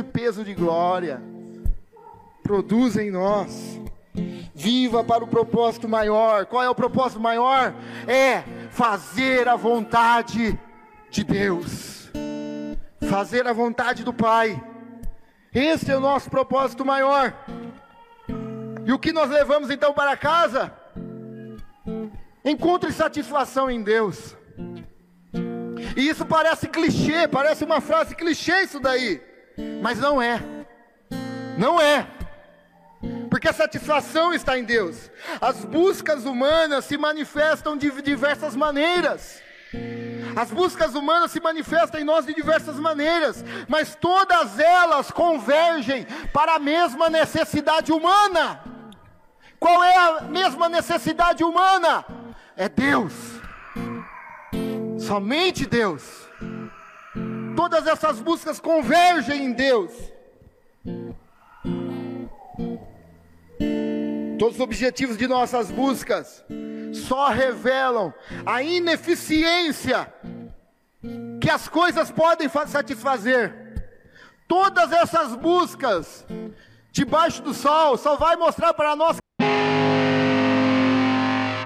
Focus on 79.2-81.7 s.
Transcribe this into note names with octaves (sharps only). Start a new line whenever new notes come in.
C4 G#4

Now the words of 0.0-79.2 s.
peso de glória. Produz em nós. Viva para o propósito maior. Qual é o propósito maior? É fazer a vontade de Deus, fazer a vontade do Pai. Esse é o nosso propósito maior. E o que nós levamos então para casa? Encontre satisfação em Deus. E isso parece clichê, parece uma frase clichê isso daí, mas não é. Não é. porque a satisfação está em Deus. As buscas humanas se manifestam de diversas maneiras. As buscas humanas se manifestam em nós de diversas maneiras, mas todas elas convergem para a mesma necessidade humana. Qual é a mesma necessidade humana? É Deus. Somente Deus. Todas essas buscas convergem em Deus. Todos os objetivos de nossas buscas só revelam a ineficiência que as coisas podem satisfazer. Todas essas buscas debaixo do sol só vai mostrar para nós